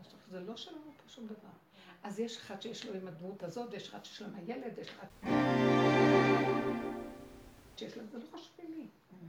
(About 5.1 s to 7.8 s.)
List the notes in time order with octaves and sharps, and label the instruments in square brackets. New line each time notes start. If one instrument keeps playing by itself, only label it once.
[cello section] C3 A#3 D4 F4 G4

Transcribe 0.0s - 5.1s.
מה זה לא שלנו פה שום דבר. אז יש אחד שיש לו עם הדמות הזאת, יש אחד שיש לו עם הילד, יש אחד